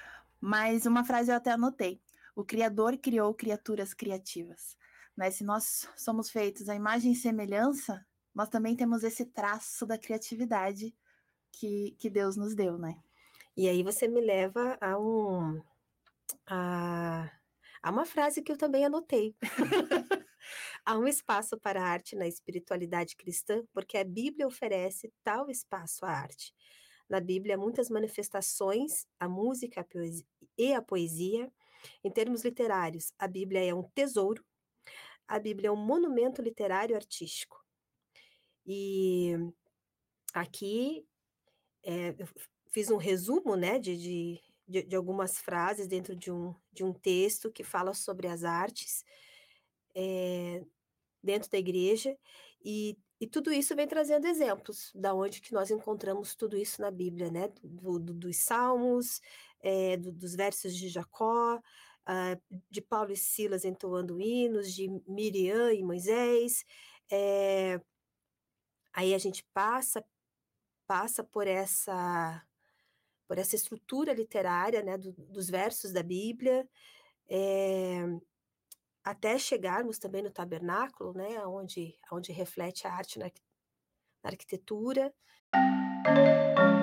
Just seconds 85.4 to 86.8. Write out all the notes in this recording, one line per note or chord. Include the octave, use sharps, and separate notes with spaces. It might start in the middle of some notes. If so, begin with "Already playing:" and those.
G3 C4 G5
D#3 A#3 C#4 D#5
C#5
D#5
F3 G#3 C#4 C#5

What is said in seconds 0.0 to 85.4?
mas uma frase eu até anotei. O Criador criou criaturas criativas. Né? Se nós somos feitos à imagem e semelhança, nós também temos esse traço da criatividade que, que Deus nos deu, né? E aí você me leva a um a, a uma frase que eu também anotei. Há um espaço para a arte na espiritualidade cristã, porque a Bíblia oferece tal espaço à arte. Na Bíblia, muitas manifestações, a música a e a poesia. Em termos literários, a Bíblia é um tesouro, a Bíblia é um monumento literário artístico. E aqui é, fiz um resumo né, de, de, de, de, algumas frases dentro de um, de um texto que fala sobre as artes é, dentro da igreja, e, e tudo isso vem trazendo exemplos da onde que nós encontramos tudo isso na Bíblia, né? Do, do, dos Salmos, é, do, dos versos de Jacó, uh, de Paulo e Silas entoando hinos, de Miriam e Moisés. É, aí a gente passa passa por essa por essa estrutura literária, né, do, dos versos da Bíblia, é, até chegarmos também no tabernáculo, né, onde, onde reflete a arte na, na arquitetura,